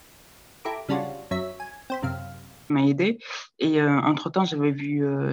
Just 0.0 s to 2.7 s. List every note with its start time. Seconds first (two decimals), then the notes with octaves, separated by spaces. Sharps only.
0.65 E4 G4 A4 A#5 D6
0.89 C#3 G3 C#4 D4 F4 F#4
1.31 F#2 F#3 C#5 E5 B6
1.60 G#5
1.90 C4 C5 B5
2.02 F#2 C3 F5